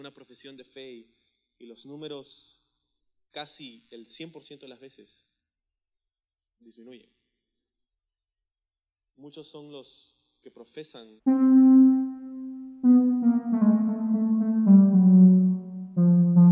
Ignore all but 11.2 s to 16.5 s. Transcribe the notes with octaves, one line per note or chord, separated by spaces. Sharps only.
C4
B3
A#3
A3
G#3
A3
A3
A3
G3
F#3
F3
F3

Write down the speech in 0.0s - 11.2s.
una profesión de fe y, y los números casi el 100% de las veces disminuyen. Muchos son los que profesan